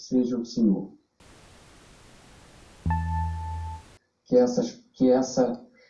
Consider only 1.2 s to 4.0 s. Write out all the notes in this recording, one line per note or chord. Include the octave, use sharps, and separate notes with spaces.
E2 A5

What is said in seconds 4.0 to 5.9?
Que, essas, que, essa,